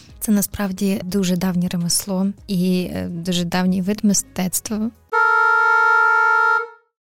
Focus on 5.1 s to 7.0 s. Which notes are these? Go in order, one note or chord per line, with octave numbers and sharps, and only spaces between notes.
A4 A#4